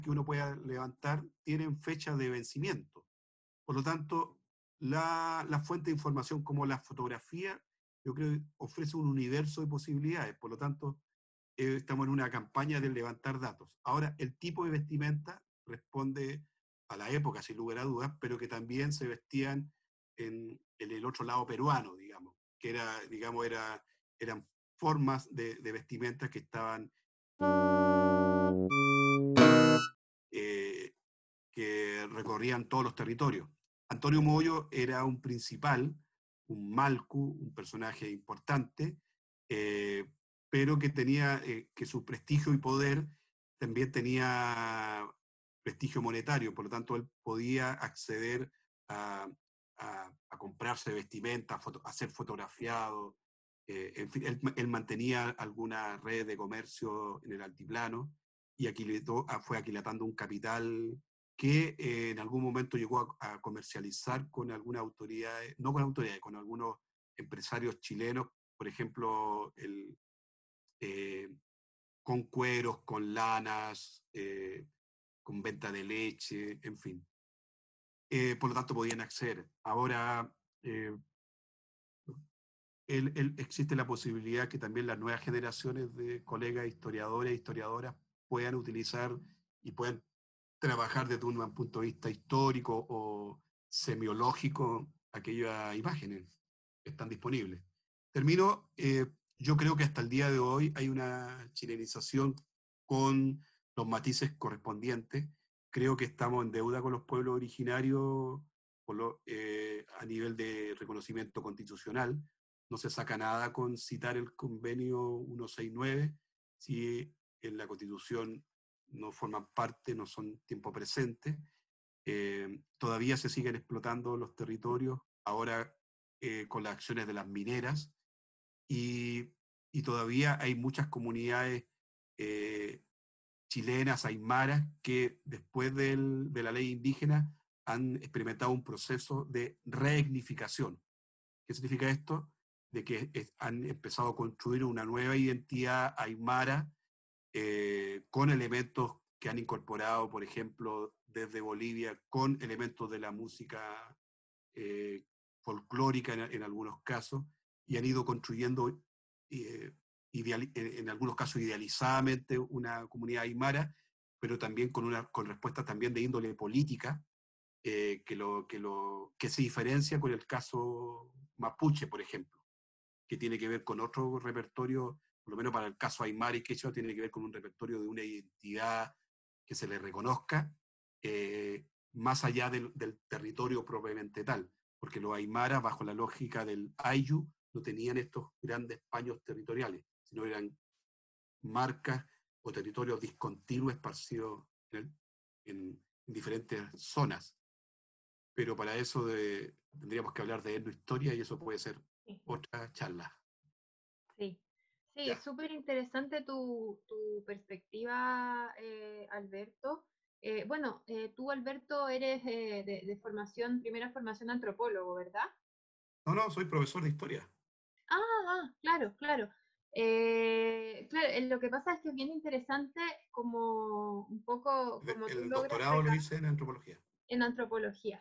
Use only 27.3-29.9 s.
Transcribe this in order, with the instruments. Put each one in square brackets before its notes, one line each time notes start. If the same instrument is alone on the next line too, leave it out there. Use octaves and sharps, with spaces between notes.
[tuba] F#2 [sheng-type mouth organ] D4
[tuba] C#3 [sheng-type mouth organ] D6
[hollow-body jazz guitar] B2 D#3 [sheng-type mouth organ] E6 F#6